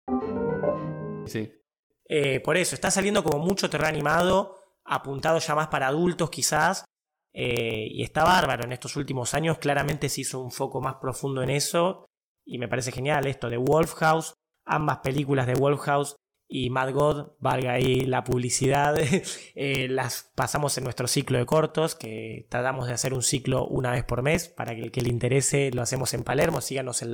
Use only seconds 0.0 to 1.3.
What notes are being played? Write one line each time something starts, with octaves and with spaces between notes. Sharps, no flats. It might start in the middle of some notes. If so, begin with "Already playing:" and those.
C4 G4
A4
G2
A#4
D#3 B4
D#4 C5
D#3
G#3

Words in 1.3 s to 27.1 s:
Sí. Eh, por eso, está saliendo como mucho terror animado, apuntado ya más para adultos quizás, eh, y está bárbaro en estos últimos años, claramente se hizo un foco más profundo en eso, y me parece genial esto de Wolf House, ambas películas de Wolf House y Mad God, valga ahí la publicidad, eh, las pasamos en nuestro ciclo de cortos, que tratamos de hacer un ciclo una vez por mes, para que el que le interese lo hacemos en Palermo, síganos en